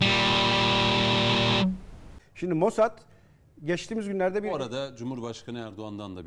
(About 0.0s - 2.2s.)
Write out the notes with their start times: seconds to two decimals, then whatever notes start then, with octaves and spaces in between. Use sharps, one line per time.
0.01 A#2 G3